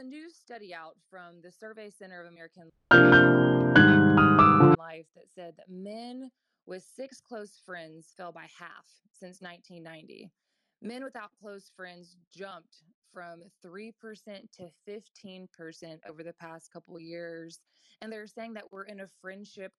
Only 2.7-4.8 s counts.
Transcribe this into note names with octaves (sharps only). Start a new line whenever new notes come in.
C3 F3 A#3 D4 F6 G6
F6 G6
G#2 D#3 G3 F#6 G#6
D#6 F6
D6 E6
D3 F3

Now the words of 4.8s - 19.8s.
Life that said that men with six close friends fell by half since 1990. Men without close friends jumped from 3% to 15% over the past couple years. And they're saying that we're in a friendship